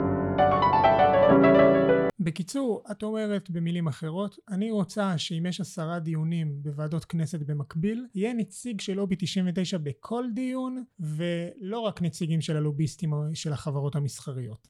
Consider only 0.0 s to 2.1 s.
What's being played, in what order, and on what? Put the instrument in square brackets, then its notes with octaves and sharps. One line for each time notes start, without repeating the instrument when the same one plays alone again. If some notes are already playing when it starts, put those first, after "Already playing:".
Already playing: [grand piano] G1 F#2 D3 G3
[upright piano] D5 F#5
C#6
B5
A5
E5 G5
D5 F#5
C#5
D5
[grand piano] C#3 E3 G3 C#4 [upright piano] C#5
[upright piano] C#5 E5
D5
C#5 E5
C#5
B4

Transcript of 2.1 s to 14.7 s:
בקיצור, את אומרת במילים אחרות, אני רוצה שאם יש עשרה דיונים בוועדות כנסת במקביל, יהיה יהיה נציג של לובי 99 בכל דיון, ולא רק נציגים של הלוביסטים של החברות המסחריות,